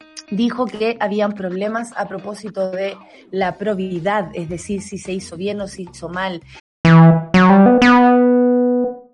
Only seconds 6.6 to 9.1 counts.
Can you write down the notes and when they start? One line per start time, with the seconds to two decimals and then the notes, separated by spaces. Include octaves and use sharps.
6.85 E3
7.34 F#3
7.50 G3
7.66 B3
7.82 B3